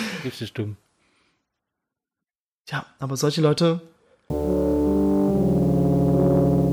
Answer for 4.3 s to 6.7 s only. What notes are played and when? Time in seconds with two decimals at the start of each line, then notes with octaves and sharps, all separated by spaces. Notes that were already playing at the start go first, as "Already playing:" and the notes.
Already playing: D2 D3
4.42 F#3
4.85 G3
5.28 D2 C#3 F3
6.14 F#3